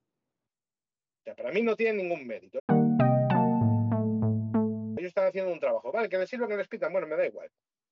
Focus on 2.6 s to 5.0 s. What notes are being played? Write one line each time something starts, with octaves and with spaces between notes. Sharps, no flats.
D#3 G3 A#3 F#5
C3 D#5 G5
F#3 A#3 F#5 A5
A2
A3
A2
A3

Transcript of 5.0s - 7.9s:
Ellos están haciendo un trabajo. Vale, que les sirva que les pitan, bueno, me da igual.